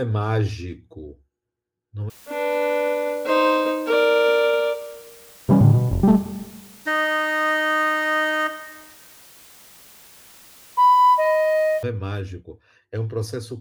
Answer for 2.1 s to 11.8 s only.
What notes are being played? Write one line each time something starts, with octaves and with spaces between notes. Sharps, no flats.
D4 B4
D#4 C5
A#4 D5
C3 E3 G3 C#4
A2 D3
B2
F1
G3 A3
D#4 D#5
B5
D#5